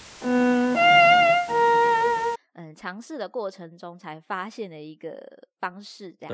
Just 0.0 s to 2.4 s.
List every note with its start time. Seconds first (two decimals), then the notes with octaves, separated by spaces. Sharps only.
0.24 B3
0.78 F5
1.51 A#4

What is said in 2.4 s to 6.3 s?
嗯尝试的过程中才发现的一个方式，这样。